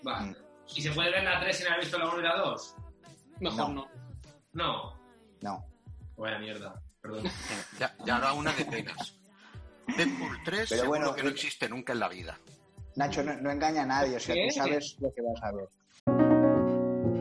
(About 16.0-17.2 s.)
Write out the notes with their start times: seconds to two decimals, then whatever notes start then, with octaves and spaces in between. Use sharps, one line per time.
16.07 B2 F#3 C#4
16.19 D#4
16.31 D#4
16.43 C#4
16.55 B2 F#3
17.03 A#2 F3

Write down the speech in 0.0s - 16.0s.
Vale. ¿Y se puede ver la 3 sin haber visto la 1 y la 2? Mejor No. no. No. No. Vaya mierda. Perdón. Ya, ya habrá una de penas. Deadpool 3 Pero seguro bueno, que no eh, existe nunca en la vida. Nacho, no, no engaña a nadie, o sea, ¿Qué? tú sabes lo que vas a ver.